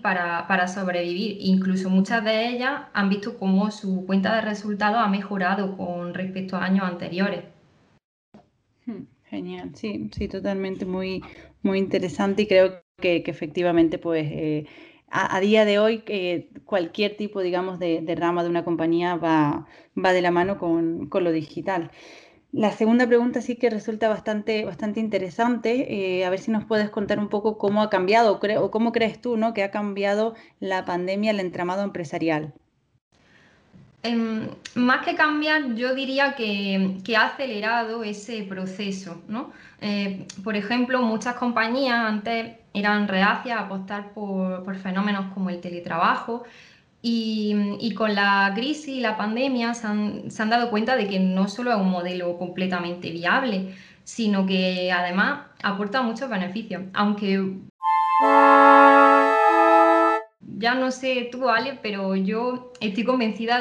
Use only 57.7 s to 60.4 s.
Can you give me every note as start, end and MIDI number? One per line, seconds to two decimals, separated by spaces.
57.81 58.87 81
57.81 58.87 84
58.23 59.30 61
58.23 60.16 69
58.23 60.16 76
58.94 60.15 80
58.94 60.15 87
59.50 60.14 64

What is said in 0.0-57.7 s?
para, sobrevivir. Incluso muchas de ellas han visto cómo su cuenta de resultados ha mejorado con respecto a años anteriores. Hmm, genial, sí, sí, totalmente muy, muy interesante y creo que, efectivamente pues eh, a, día de hoy cualquier tipo, digamos, de, rama de una compañía va, va de la mano con, lo digital. La segunda pregunta sí que resulta bastante, bastante interesante. Eh, a ver si nos puedes contar un poco cómo ha cambiado o cómo crees tú ¿no? que ha cambiado la pandemia el entramado empresarial. Em, más que cambiar, yo diría que, ha acelerado ese proceso. ¿no? Eh, por ejemplo, muchas compañías antes eran reacias a apostar por, fenómenos como el teletrabajo y, con la crisis y la pandemia se han, dado cuenta de que no solo es un modelo completamente viable, sino que además aporta muchos beneficios. Aunque